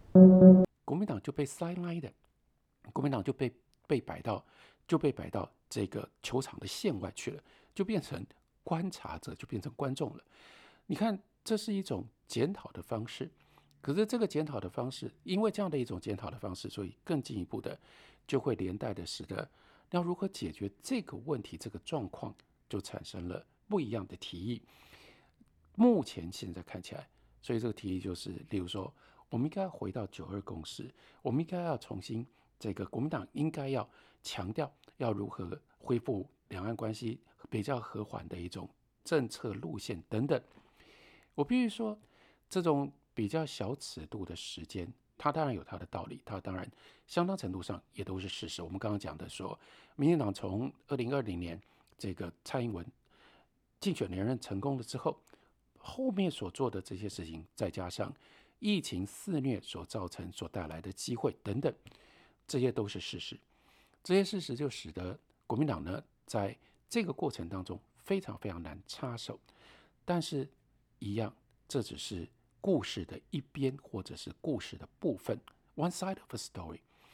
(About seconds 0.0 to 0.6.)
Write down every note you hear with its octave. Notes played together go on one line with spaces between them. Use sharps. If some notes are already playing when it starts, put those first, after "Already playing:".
F#3
F#3